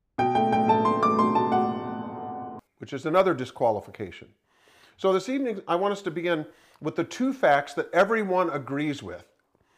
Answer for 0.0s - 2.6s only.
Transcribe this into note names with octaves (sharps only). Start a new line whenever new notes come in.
B2 G5
A3 G5
A3 G5
A3 A5
A3 C6
A3 D6
B2 C6
B2 A5
B2 F#5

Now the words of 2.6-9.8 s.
which is another disqualification. So this evening, I want us to begin with the two facts that everyone agrees with.